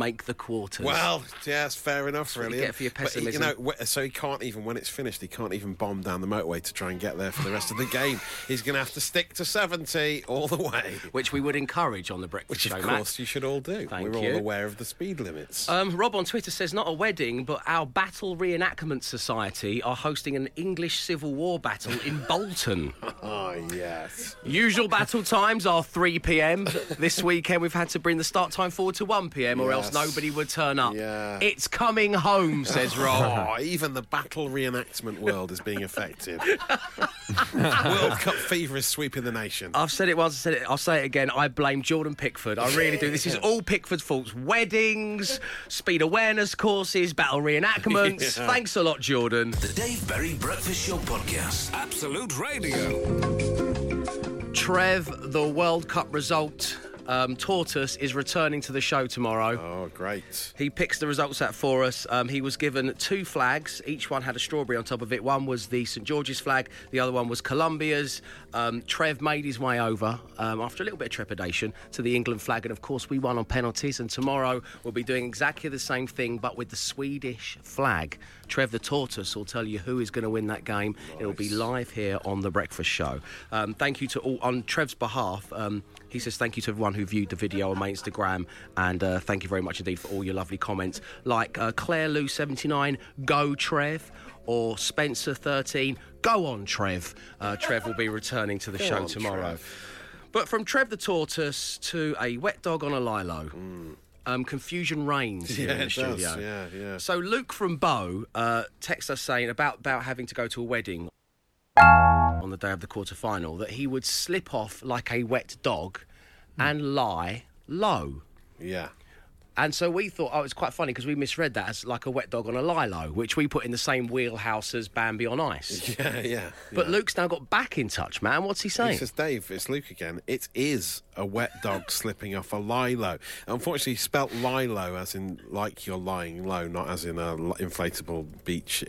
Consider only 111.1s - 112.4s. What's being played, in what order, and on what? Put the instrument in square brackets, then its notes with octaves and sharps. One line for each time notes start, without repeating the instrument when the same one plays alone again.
[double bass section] E2 [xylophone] F5 F6 E7 [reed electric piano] G#5 A5 C#6